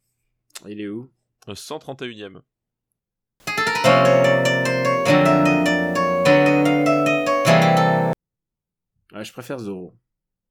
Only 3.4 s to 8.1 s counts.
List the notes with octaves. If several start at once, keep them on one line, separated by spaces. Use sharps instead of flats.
G#4
A4
A#4
B4
C3 F3 A#3 C#4 C5
C#5
D5
D5
C5
C#5
F2 D3 F#3 A#3
E5
D#5
D5
C#5
D3 F#3 B3 D5
D#5
F5
E5
D#5
C#5
C3 E3 G3 A#3 G#4
G4
A4